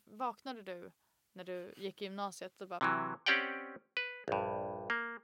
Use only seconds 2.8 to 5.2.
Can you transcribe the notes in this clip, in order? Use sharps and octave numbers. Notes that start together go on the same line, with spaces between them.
C3 E3 F#3
C4 C#4 G4 D5 F#5 G5
B4
A#1 G2
A#3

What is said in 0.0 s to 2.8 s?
vaknade du när du gick i gymnasiet och bara,